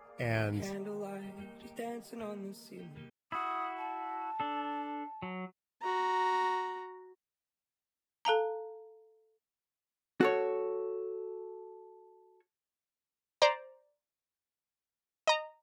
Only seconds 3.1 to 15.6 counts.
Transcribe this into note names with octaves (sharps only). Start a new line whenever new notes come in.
E4 F#4 D#6
A5
D4 A4
F#3
F#4 A#5
A4 F5 A5 A#5
F#4 A4 C#5
C5 D5 A#5
D#5 A#5